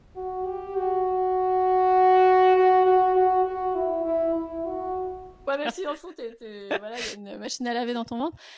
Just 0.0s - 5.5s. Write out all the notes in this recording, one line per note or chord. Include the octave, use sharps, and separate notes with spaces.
F#4
G4
F#4
F#4
F#4
F#4
F#4
E4
E4
E4
F#4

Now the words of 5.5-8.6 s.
ouais, même si au fond, t'étais. voilà, y a une machine à laver dans ton ventre.